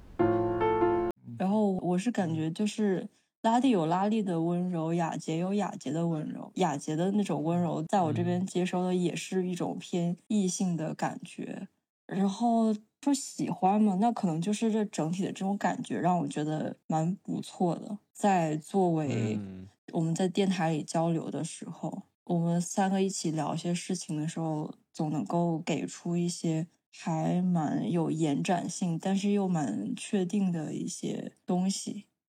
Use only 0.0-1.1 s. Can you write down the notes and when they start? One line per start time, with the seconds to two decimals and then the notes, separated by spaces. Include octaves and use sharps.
0.19 A2 F3 A3 F4
0.61 A4
0.81 F4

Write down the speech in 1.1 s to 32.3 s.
然后我是感觉就是拉蒂有拉力的温柔，雅洁有雅洁的温柔，雅洁的那种温柔，在我这边接收的也是一种偏异性的感觉。然后说喜欢嘛，那可能就是这整体的这种感觉让我觉得蛮不错的。在作为嗯我们在电台里交流的时候，我们三个一起聊一些事情的时候，总能够给出一些还蛮有延展性，但是又蛮确定的一些东西。